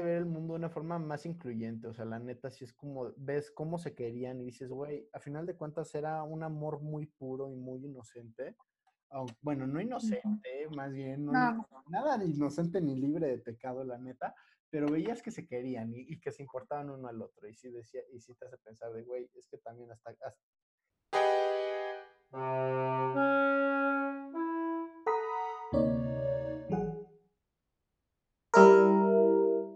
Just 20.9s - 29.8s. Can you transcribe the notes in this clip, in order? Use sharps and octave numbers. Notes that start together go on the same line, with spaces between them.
G4 G#4 B4 D#5 F#5 G5
C3
C#4
E4
A4 F#5 A#5 B5 D#6 B6
D2 C3 A#3 D#4 C#5 D5
A1 E3 F#3 G#4 F#5
G3 E4 A#4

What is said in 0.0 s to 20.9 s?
ver el mundo de una forma más incluyente. O sea, la neta sí es como, ves cómo se querían y dices, güey, a final de cuentas era un amor muy puro y muy inocente. Bueno, no inocente, más bien, no, No. nada de inocente ni libre de pecado, la neta, pero veías que se querían y, y que se importaban uno al otro. Y sí decía, y sí te hace pensar de, güey, es que también hasta, hasta-